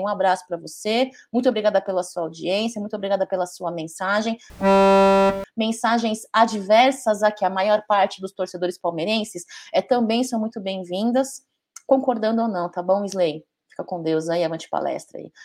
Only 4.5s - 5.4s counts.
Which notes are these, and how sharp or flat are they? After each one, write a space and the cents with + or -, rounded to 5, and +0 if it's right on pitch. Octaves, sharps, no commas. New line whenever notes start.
G3 -10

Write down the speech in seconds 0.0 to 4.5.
Um abraço para você, muito obrigada pela sua audiência, muito obrigada pela sua mensagem.